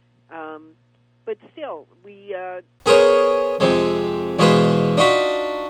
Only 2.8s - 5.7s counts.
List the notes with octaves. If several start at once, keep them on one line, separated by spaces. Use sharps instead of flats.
B3 G#4 A#4 C5 C#5
F2 C3 G#3
E2 B2 G#3 F4 B4 C5
D4 D#4 F4 F#4 B5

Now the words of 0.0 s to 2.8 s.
Um, but still, we uh,